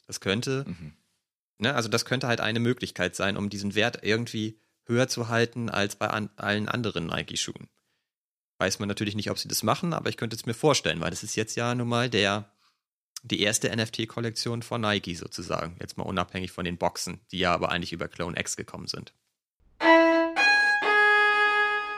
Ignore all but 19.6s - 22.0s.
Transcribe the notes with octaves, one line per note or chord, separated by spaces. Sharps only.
E4
G#5
G#4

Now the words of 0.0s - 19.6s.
Das könnte, mhm. ne, also das könnte halt eine Möglichkeit sein, um diesen Wert irgendwie höher zu halten als bei an, allen anderen Nike-Schuhen. Weiß man natürlich nicht, ob sie das machen, aber ich könnte es mir vorstellen, weil das ist jetzt ja nun mal der, die erste NFT-Kollektion von Nike sozusagen. Jetzt mal unabhängig von den Boxen, die ja aber eigentlich über Clone X gekommen sind.